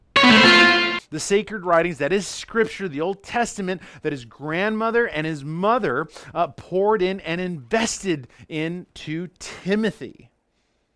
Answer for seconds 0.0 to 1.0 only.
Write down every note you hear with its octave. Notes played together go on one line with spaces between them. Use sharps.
C#5
B3
A3
C5
F4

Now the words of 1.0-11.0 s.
the sacred writings, that is Scripture, the Old Testament, that his grandmother and his mother uh, poured in and invested into Timothy.